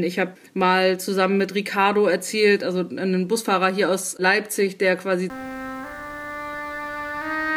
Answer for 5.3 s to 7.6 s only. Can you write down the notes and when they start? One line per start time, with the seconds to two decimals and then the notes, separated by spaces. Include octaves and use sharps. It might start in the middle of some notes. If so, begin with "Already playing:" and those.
Already playing: C4
5.84 D4
7.22 D#4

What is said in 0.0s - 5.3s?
Ich habe mal zusammen mit Ricardo erzählt, also einen Busfahrer hier aus Leipzig, der quasi